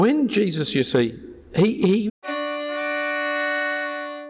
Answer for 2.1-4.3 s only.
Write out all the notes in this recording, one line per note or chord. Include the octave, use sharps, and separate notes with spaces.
D4 F#4
F#4